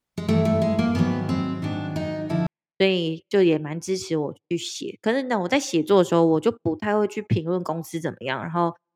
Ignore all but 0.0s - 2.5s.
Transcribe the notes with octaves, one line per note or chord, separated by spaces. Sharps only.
G#3
G2 E3 A3
A3
G#3
A#3
G#2 D#3 F#3 B3
C4
G#2 D#3 F#3 D4
D#4
D3 F3 E4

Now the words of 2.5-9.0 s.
所以就也蛮支持我去写。可是呢，我在写作的时候，我就不太会去评论公司怎么样，然后。